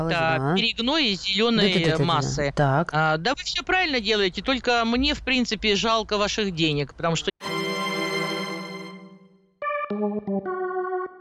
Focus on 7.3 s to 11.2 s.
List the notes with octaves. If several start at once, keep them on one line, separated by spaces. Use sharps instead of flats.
E3 F#3 G3 C6 C7
D5
G#3
G3
F#4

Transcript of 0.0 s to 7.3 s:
да, это да. перегной из зеленой массы. Так. А, да вы все правильно делаете, только мне, в принципе, жалко ваших денег, потому что